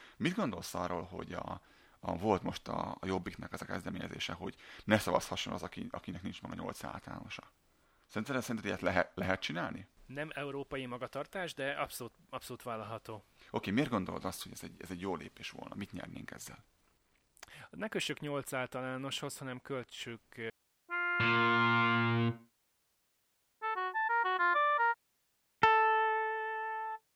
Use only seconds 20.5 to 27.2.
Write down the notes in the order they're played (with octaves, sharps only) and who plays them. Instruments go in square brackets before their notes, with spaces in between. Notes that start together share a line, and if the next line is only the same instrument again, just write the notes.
[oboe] F4
[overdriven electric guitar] A#2
[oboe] A4
F#4
A5
A#4
F#4
F4
D5
A#4
[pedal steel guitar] A4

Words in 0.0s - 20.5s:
mit gondolsz arról, hogy a, a, volt most a, a Jobbiknak ez a kezdeményezése, hogy ne szavazhasson az, aki, akinek nincs maga 8 általánosa? Szerinted, szerinted ilyet lehet, lehet csinálni? Nem európai magatartás, de abszolút, abszolút vállalható. Oké, okay, miért gondolod azt, hogy ez egy, ez egy jó lépés volna? Mit nyernénk ezzel? Ne kössük 8 általánoshoz, hanem költsük